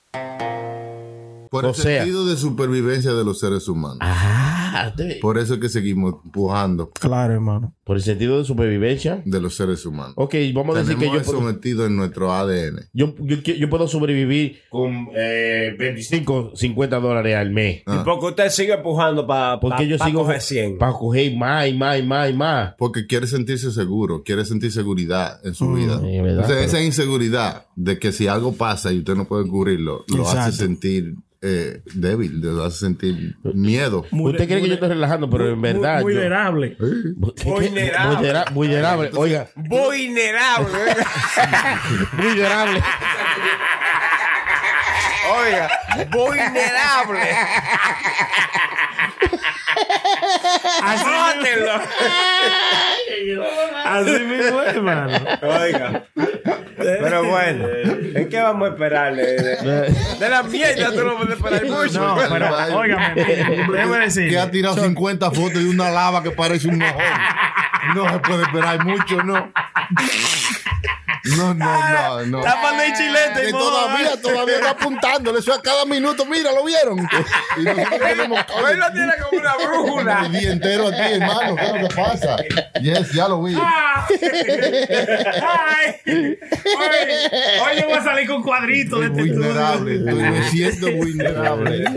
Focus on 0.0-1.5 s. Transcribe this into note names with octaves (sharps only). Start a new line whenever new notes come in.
C3
A#2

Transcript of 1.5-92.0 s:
Por o el sea. sentido de supervivencia de los seres humanos. Ah, Por eso es que seguimos empujando Claro, hermano. por el sentido de supervivencia. de los seres humanos. Ok, vamos a decir que yo puedo, metido en nuestro ADN. yo, yo, yo puedo sobrevivir con eh, 25, 50 dólares al mes. Ah. Porque usted sigue empujando para Porque yo sigo coger 100. para coger más y más y más y más. Porque quiere sentirse seguro, quiere sentir seguridad en su vida. sí, verdad, Entonces, pero- esa inseguridad de que si algo pasa y usted no puede cubrirlo, lo hace sentir eh, débil, lo hace sentir miedo. Muy- Usted cree que yo estoy relajando, pero en verdad. Muy yo- vulnerable. Vulnerable. Vulnerable. Oiga, Vulnerable. vulnerable. Oiga, vulnerable. Anótelo. Así mismo, hermano. Oiga. Pero bueno, ¿en qué vamos a esperarle? De, la mierda tú no puedes esperar mucho. No, pero, óigame, déjeme decir. Que ha tirado 50 fotos de una lava que parece un mojón. No se puede esperar mucho, ¿no? No, no, no, no. El chilete, Que todavía, todavía está apuntándole eso a cada minuto. Mira, lo vieron. Y nosotros tenemos Hoy lo tiene como una brújula. el día entero aquí, hermano. ¿Qué es lo que pasa? Yes, ya lo vi. Ay, hoy, hoy yo voy a salir con cuadritos de este Vulnerable. Estoy- Me siento vulnerable.